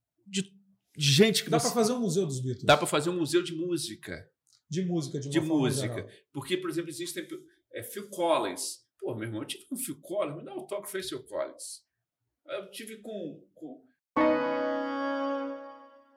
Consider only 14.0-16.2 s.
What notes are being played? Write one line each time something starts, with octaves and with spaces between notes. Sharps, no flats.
B3 C#4 D#4 B4 D#5 A5 C#6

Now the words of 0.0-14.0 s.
de, de gente que Dá você- para fazer um museu dos Beatles. dá para fazer um museu de música. De música, de uma de forma música. geral. Porque, por exemplo, existem é, Phil Collins. Pô, meu irmão, eu tive com Phil Collins, me dá um autógrafo aí, Phil Collins. Eu tive com. com